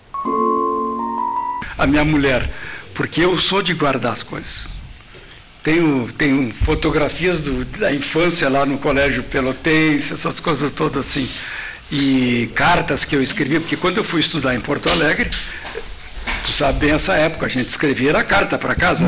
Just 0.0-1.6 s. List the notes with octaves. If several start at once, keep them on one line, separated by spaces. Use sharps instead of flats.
C#6
A#3 C#4 F4 A4 C6
A#5
B5
B5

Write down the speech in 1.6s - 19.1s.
a minha mulher, porque eu sou de guardar as coisas. Tenho, tenho fotografias do- da infância lá no colégio pelotense, essas coisas todas assim. E cartas que eu escrevi, porque quando eu fui estudar em Porto Alegre, tu sabe bem essa época, a gente escrevia a carta para casa.